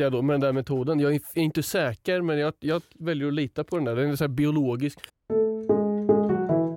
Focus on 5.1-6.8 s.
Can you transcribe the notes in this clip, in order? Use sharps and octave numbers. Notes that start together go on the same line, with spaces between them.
A3 A4
G#3 G#4
G#3 G#4
F#3 F#4
E3 E4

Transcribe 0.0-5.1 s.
jag då med den där metoden. Jag är inte säker men jag, jag väljer att lita på den där. Den är så biologisk.